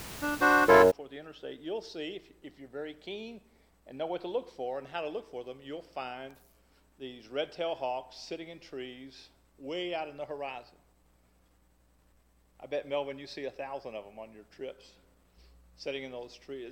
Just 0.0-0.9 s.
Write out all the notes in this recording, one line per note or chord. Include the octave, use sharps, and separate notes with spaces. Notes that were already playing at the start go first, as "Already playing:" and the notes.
D4
D4 F#4 C5
F#2 E4 F4 A4